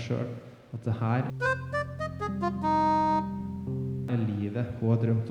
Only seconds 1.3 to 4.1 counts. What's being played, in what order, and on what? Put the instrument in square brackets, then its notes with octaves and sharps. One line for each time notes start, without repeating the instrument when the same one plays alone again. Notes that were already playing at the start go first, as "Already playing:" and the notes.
Already playing: [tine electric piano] C3
[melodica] B4
[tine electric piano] F2 [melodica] C5
[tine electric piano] F2 [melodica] D5
[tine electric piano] F2 [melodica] D#5
[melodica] G#4
[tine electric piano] G3
[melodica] F4
[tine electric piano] F2
[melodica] D#4
[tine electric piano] G3
G3
F2
C3